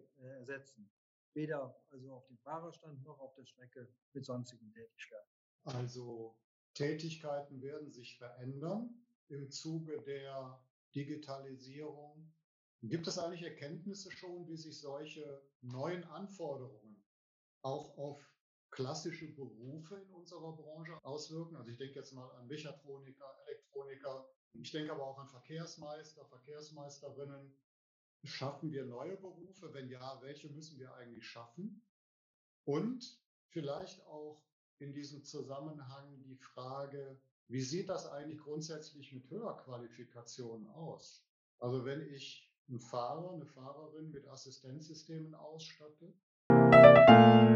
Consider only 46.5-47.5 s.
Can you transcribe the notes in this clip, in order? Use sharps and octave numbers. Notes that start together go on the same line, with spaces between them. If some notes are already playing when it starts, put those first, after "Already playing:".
Already playing: C3 E3 A#3
E5
D5
E5
A#2 A3 F5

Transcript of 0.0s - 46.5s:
äh, ersetzen. Weder also auf dem Fahrerstand noch auf der Strecke mit sonstigen Tätigkeiten. Also Tätigkeiten werden sich verändern im Zuge der Digitalisierung. Gibt es eigentlich Erkenntnisse schon, wie sich solche neuen Anforderungen auch auf klassische Berufe in unserer Branche auswirken? Also ich denke jetzt mal an Mechatroniker, Elektroniker. Ich denke aber auch an Verkehrsmeister, Verkehrsmeisterinnen. Schaffen wir neue Berufe? Wenn ja, welche müssen wir eigentlich schaffen? Und vielleicht auch in diesem Zusammenhang die Frage, wie sieht das eigentlich grundsätzlich mit Höherqualifikationen aus? Also wenn ich einen Fahrer, eine Fahrerin mit Assistenzsystemen ausstatte,